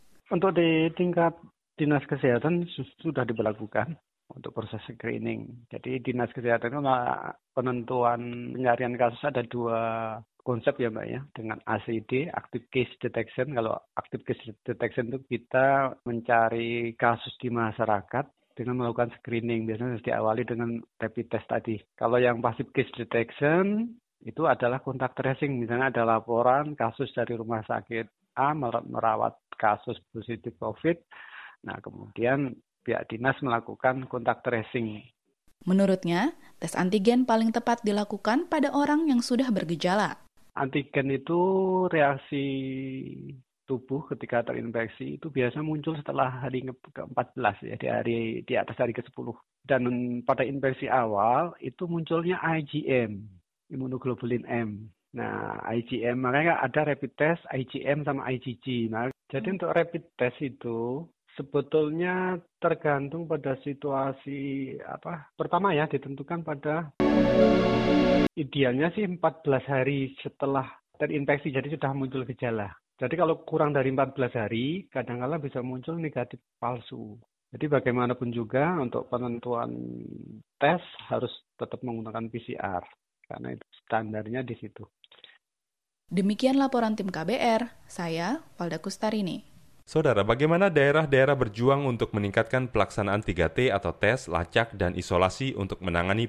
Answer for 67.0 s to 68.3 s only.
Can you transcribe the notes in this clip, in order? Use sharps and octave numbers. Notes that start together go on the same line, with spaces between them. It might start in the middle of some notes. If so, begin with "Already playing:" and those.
Already playing: B2 F#3 A3 D4 C#5
F5